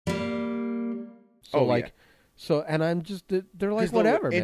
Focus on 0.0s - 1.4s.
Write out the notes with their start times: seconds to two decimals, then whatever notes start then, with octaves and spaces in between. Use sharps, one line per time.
0.07 G3 A#3